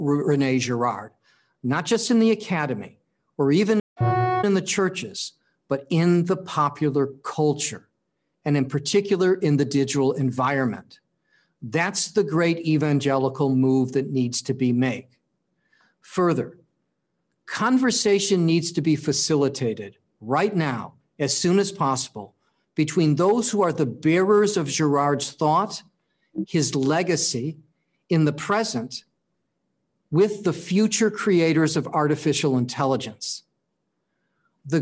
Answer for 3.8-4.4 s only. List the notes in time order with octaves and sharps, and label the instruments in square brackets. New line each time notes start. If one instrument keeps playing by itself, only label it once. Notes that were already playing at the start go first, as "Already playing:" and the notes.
[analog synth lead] A#2 [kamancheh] F#4